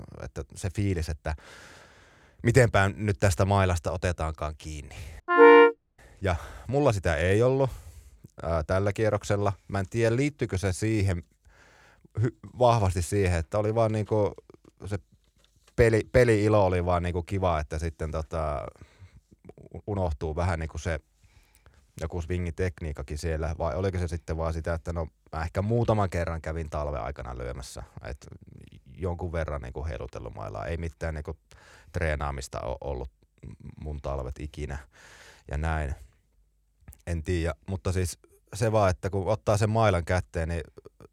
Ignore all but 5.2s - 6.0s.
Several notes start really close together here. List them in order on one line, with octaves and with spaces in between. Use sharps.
F4 D4 A#4